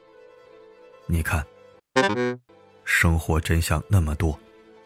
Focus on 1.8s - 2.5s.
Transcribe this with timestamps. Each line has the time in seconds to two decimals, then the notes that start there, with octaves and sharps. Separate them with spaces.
1.96 C3
2.02 G3
2.08 G#2
2.14 B2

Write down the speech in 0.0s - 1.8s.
你看，